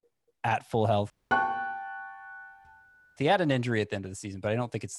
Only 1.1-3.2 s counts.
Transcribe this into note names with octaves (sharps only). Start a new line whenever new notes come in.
G5 A5 C#6 F#6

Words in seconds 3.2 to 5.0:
He had an injury at the end of the season, but I don't think it's